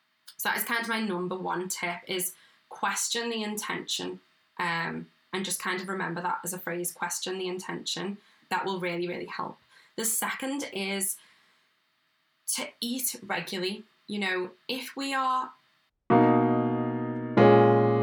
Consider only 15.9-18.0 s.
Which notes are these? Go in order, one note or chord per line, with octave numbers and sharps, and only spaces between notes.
B2 A#3 D#4
A#2 G#3 C#4